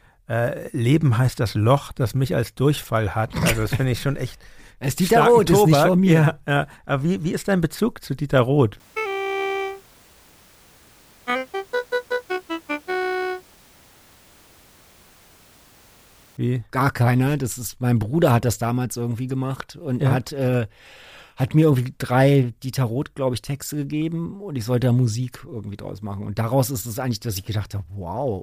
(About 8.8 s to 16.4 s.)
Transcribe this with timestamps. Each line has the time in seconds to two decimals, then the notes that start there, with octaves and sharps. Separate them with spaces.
8.96 A4
9.05 G4
11.28 B3
11.35 C4
11.54 G4
11.73 B4
11.92 B4
12.11 B4
12.30 F#4
12.50 E4
12.69 D4
12.88 F#4